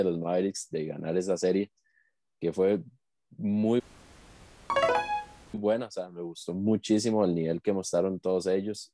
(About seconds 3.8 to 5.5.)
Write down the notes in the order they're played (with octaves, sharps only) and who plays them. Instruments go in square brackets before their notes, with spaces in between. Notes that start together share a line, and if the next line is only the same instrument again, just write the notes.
[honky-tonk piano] C#6
C#5
E5
B4
G#5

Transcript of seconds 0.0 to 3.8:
los Mavericks de ganar esa serie que fue muy